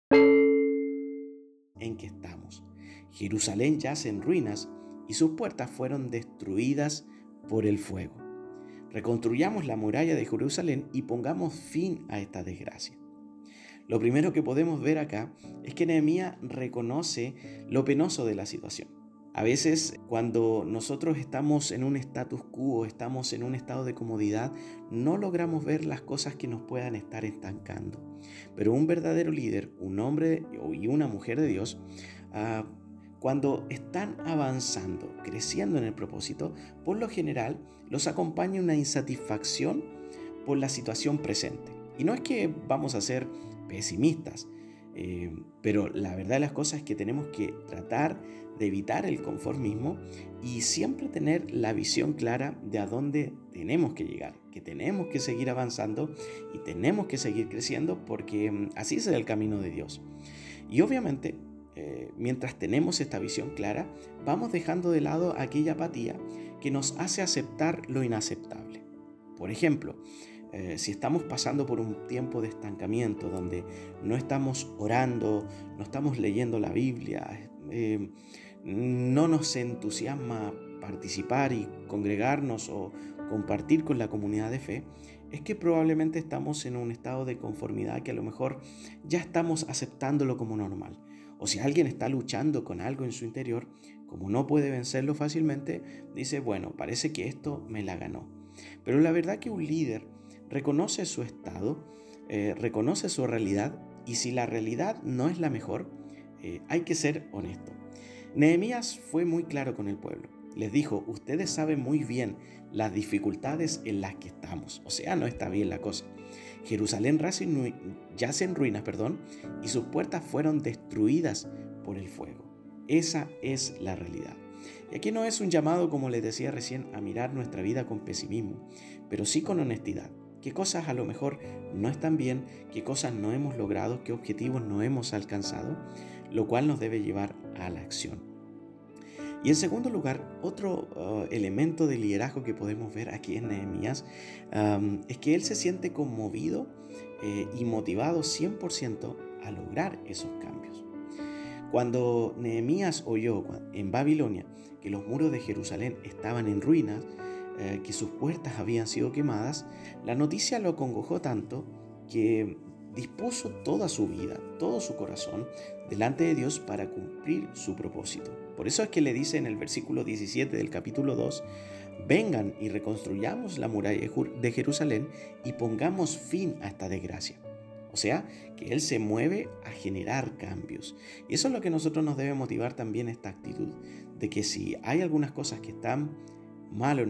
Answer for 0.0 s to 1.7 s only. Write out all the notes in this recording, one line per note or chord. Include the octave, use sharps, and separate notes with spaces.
C#4 A4 C7